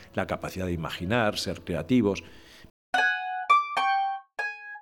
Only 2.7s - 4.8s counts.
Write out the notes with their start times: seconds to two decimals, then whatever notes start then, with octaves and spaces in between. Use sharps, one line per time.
2.94 F#5 G#5
3.50 D6
3.77 G5 C#6
4.39 G#5